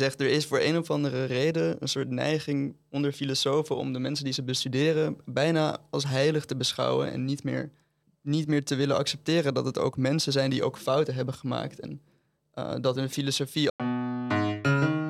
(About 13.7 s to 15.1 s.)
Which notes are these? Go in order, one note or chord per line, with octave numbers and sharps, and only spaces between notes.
B2
G#2
C#3
D#3